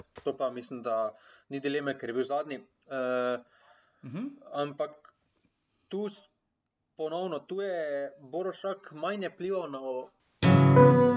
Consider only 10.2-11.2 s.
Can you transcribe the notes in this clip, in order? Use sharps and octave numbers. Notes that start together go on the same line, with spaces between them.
G#2 C#3 E3 F#3
B3 B4